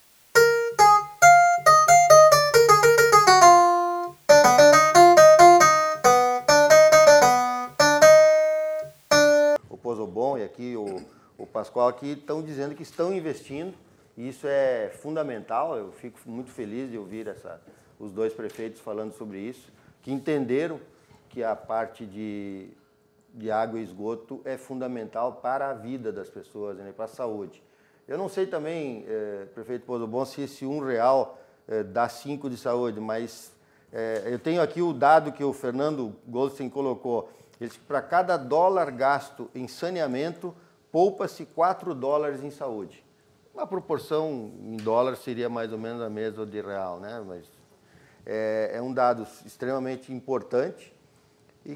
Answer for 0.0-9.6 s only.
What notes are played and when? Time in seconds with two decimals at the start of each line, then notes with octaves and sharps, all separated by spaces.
0.36 A#4
0.79 G#4
1.22 F5
1.66 D#5
1.88 F5
2.10 D#5
2.32 D5
2.54 A#4
2.69 G#4
2.83 A#4
2.98 A#4
3.13 G#4
3.27 F#4
3.42 F4
4.29 D4
4.44 B3
4.58 D4
4.73 D#4
4.95 F4
5.17 D#4
5.39 F4
5.60 D#4
6.05 B3
6.49 D4
6.70 D#4
6.92 D#4
7.07 D4
7.22 B3
7.80 D4
8.02 D#4
9.12 D4